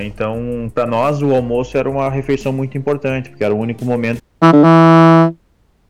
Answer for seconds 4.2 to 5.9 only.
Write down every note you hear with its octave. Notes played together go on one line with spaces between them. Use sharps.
E3
D3
E3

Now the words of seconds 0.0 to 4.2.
Então, para nós o almoço era uma refeição muito importante, porque era o único momento